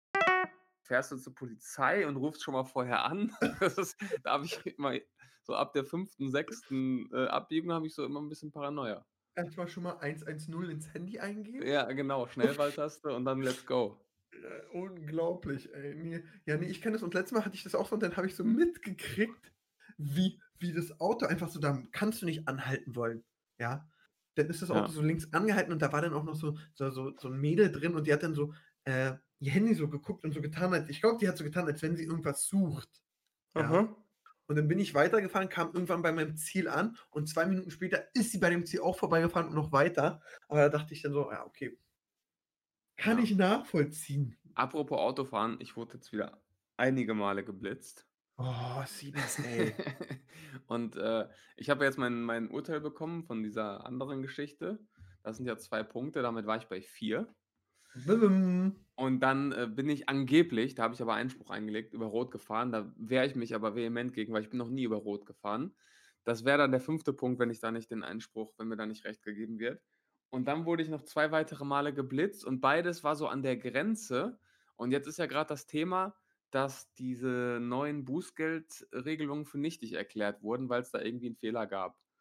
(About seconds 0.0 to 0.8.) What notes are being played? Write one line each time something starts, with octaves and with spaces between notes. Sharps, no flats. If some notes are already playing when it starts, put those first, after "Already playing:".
G4
E5
F#4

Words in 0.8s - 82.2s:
Fährst du zur Polizei und rufst schon mal vorher an? Ist, da habe ich immer so ab der fünften, sechsten äh, Abbiegung habe ich so immer ein bisschen Paranoia. Erstmal schon mal 110 ins Handy eingeben. Ja, genau, Schnellwahltaste und dann let's go. Äh, unglaublich, ey. Nee, ja, nee, ich kenne das und letztes Mal hatte ich das auch so und dann habe ich so mitgekriegt, wie, wie das Auto einfach so, da kannst du nicht anhalten wollen. Ja. Dann ist das Auto Ja. so links angehalten und da war dann auch noch so, so, so, so ein Mädel drin und die hat dann so äh, ihr Handy so geguckt und so getan, als ich glaube, die hat so getan, als wenn sie irgendwas sucht. Ja. Und dann bin ich weitergefahren, kam irgendwann bei meinem Ziel an und zwei Minuten später ist sie bei dem Ziel auch vorbeigefahren und noch weiter. Aber da dachte ich dann so, ja, okay. Kann Ja. ich nachvollziehen. Apropos Autofahren, ich wurde jetzt wieder einige Male geblitzt. Oh, Siebes, ey. und äh, ich habe jetzt mein, mein Urteil bekommen von dieser anderen Geschichte. Das sind ja zwei Punkte, damit war ich bei vier. Bim. Und dann äh, bin ich angeblich, da habe ich aber Einspruch eingelegt, über Rot gefahren. Da wehre ich mich aber vehement gegen, weil ich bin noch nie über Rot gefahren. Das wäre dann der fünfte Punkt, wenn ich da nicht den Einspruch, wenn mir da nicht recht gegeben wird. Und dann wurde ich noch zwei weitere Male geblitzt und beides war so an der Grenze. Und jetzt ist ja gerade das Thema, dass diese neuen Bußgeldregelungen für nichtig erklärt wurden, weil es da irgendwie einen Fehler gab.